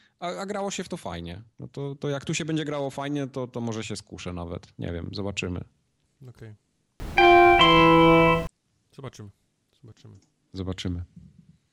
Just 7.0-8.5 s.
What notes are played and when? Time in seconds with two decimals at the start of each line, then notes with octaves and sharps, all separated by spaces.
7.18 F4 G5
7.59 E3 E4 C6